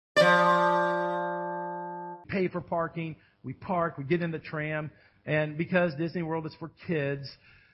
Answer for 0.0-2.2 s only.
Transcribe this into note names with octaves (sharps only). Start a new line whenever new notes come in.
F3 D5